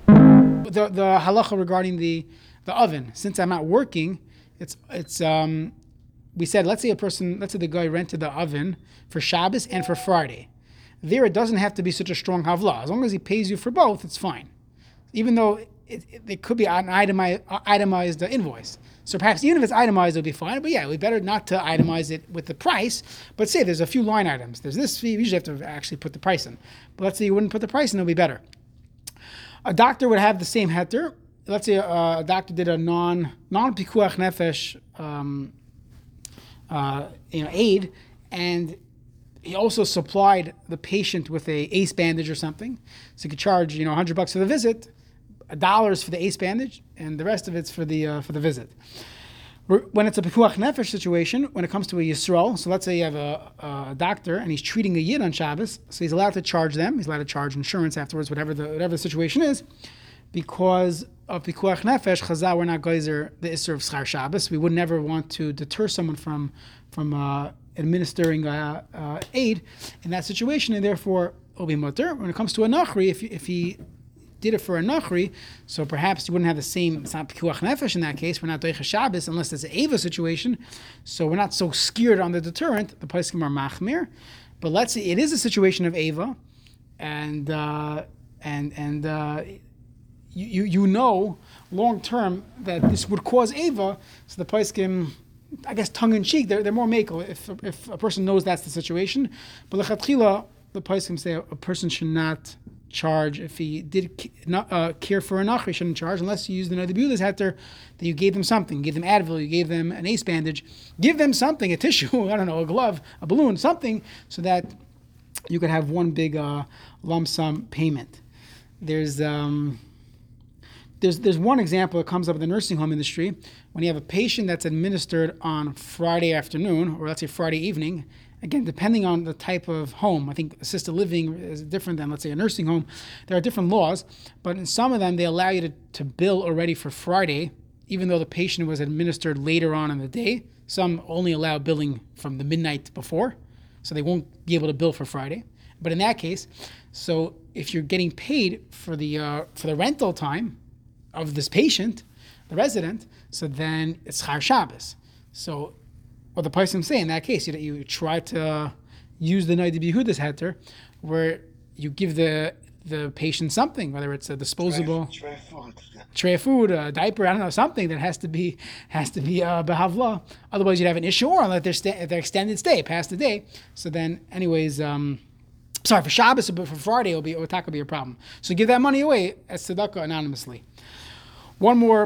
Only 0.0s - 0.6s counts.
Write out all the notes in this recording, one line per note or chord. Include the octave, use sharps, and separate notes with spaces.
D#3 G#3 A3 C4